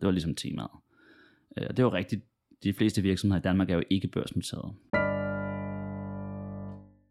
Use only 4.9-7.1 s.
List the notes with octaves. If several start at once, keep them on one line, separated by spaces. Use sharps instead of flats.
G1 D5 D#5 B5 F6 B6